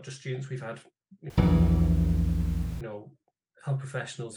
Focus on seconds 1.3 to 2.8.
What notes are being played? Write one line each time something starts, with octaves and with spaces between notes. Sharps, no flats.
A#1 E2 E3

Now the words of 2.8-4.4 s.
know health professionals